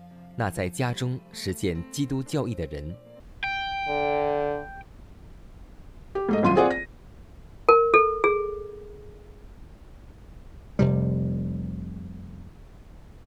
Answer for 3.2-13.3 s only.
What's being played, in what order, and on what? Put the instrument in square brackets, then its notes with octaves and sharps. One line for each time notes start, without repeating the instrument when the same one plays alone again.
[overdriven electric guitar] G5
[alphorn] D3
[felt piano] G4
G#2 A3 D#5
D#1 C2 F#2 F4 C6 D#7
C4 F4 G#4 D5 F#5
A#6
[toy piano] A#4
A4
G#4
[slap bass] F1 C3 G3